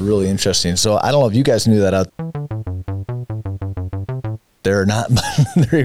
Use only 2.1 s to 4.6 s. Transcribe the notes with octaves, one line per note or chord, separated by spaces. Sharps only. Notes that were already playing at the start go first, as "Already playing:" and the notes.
E3
D3
A2
F#2
G2
B2
A2
G2
G2
F#2
G2
C3
A2